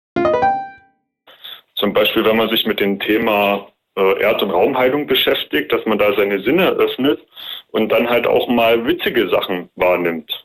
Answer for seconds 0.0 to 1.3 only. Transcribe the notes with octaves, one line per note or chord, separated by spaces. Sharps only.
F4
D#5
B4
G5